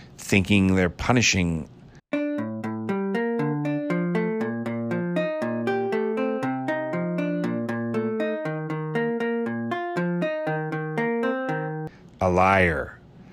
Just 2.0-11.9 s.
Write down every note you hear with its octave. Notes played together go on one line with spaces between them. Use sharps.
D4
A2
A2
G3
A#3
D3
D4
F3
A3
A#2
A#2
F3
D#4
A#2
G4
A3
C4
C3
D#4
F3
D4
A#2
A#2
A3
D#4
D#3
D#3
A#3
A#3
A#2
F4
F3
D#4
D#3
D#3
A#3
C4
D#3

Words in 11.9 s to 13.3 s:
a liar